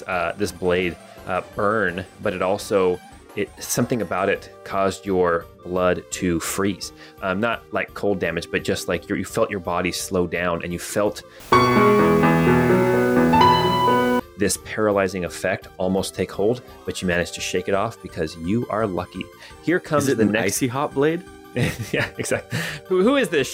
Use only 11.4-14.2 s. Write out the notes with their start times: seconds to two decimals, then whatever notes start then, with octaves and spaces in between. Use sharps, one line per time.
11.52 B2 C#6
11.76 G#3
11.99 E2
12.23 E2
12.47 B2
12.69 F#3
12.94 B3
13.16 E2
13.33 A5
13.41 B2 B5
13.64 F#3
13.87 B3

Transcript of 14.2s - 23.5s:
this paralyzing effect almost take hold. But you managed to shake it off because you are lucky. Here comes is it the an next. icy hot blade? yeah, exactly. Who, who is this?